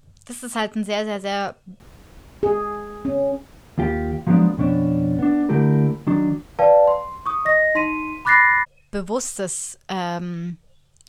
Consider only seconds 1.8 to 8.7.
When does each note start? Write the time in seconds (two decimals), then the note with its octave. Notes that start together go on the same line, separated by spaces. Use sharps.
2.43 G#4
3.05 C#4
3.78 D#2 F4 G4
4.27 F3 F#3 G#3 B3 D4
4.57 F2 B2 C#4 D4
5.19 B3 D4
5.49 D3 A3 E4 G4 A#4
6.07 D#3 F#3 D4
6.59 B4 D5 F5 G5 A5
6.87 C6
7.26 C#6 D#6
7.45 D#5 A#6
7.75 D#4 C6 B6 D#7
8.25 B5 D6 F#6 A6 A#6 C7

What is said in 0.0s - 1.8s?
das ist halt ein sehr, sehr, sehr